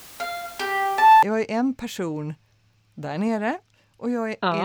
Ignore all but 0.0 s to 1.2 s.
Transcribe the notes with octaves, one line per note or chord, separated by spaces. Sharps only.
F5
G4
A5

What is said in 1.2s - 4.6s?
Jag är en person där nere och jag är, ja.